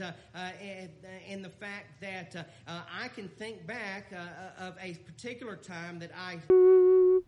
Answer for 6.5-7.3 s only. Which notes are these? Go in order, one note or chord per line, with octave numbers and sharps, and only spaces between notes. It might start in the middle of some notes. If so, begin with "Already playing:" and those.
Already playing: F#4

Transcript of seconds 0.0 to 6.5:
uh, and, and, the fact that I can think back of a particular time that I,